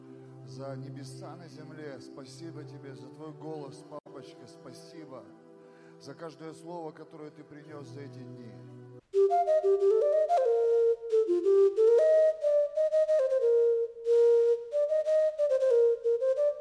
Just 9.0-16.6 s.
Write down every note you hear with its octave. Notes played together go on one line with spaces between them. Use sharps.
G4
F5
D#5
G4
G4
A4
D5
D#5
F5
C5
A#4
A4
F4
G4
A4
A#4
D#5
D5
D#5
D#5
D#5
C5
C5
A#4
A#4
D5
D#5
D#5
D5
C5
C5
A#4
A#4
C5
D5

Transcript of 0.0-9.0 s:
за небеса на земле. Спасибо Тебе за Твой голос, папочка. Спасибо за каждое слово, которое Ты принес за эти дни.